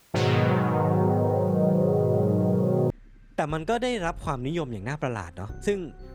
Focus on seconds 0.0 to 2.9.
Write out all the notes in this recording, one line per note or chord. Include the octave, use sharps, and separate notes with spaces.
G#2 B2 D#3 F#3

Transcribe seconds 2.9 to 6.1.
แต่มันก็ได้รับความนิยมอย่างน่าประหลาดเนาะซึ่ง